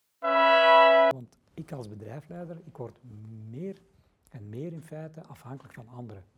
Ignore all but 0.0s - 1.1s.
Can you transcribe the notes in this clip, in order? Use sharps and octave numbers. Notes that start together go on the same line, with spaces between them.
C#4 B4 E5 B5